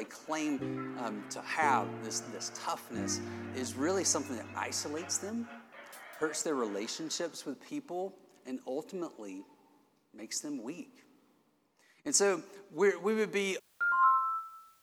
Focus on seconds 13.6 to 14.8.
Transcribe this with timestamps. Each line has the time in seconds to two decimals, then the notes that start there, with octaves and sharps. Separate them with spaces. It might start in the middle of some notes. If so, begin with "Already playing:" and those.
13.81 F6
13.92 C6
14.03 E6